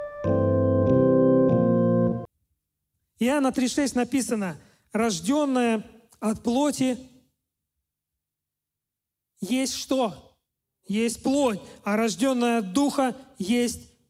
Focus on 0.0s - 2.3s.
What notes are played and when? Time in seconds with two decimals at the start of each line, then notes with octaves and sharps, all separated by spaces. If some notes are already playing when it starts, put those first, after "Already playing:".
Already playing: D5
0.24 G2 E3 A3 C4 C5
0.87 C3 E3 G3 C4
1.50 A#2 F3 A#3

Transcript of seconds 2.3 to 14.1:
Иоанна 3,6 написано, рожденная от плоти есть что? Есть плоть, а рожденная от духа есть